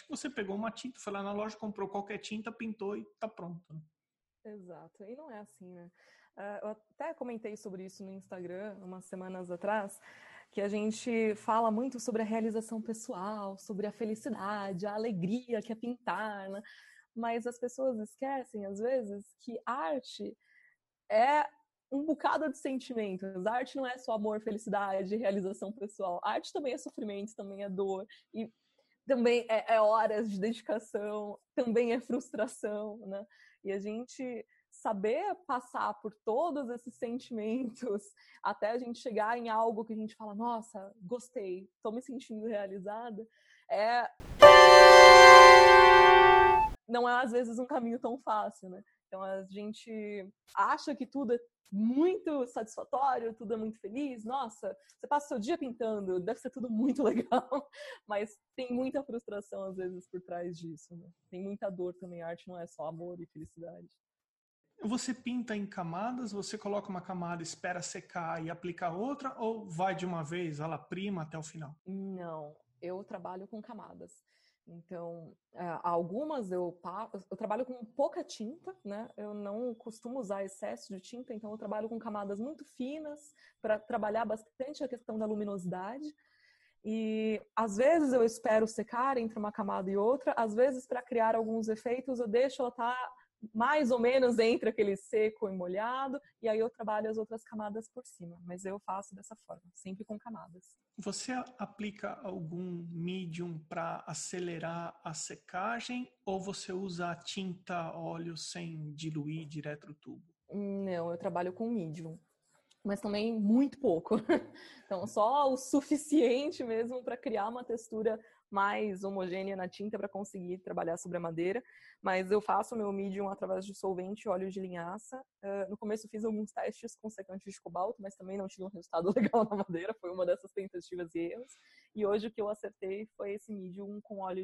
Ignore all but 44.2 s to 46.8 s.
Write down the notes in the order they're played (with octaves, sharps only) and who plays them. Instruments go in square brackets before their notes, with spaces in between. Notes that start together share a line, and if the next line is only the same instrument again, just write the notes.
[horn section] F#4 G4 [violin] C5 C6 [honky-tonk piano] D5 [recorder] A5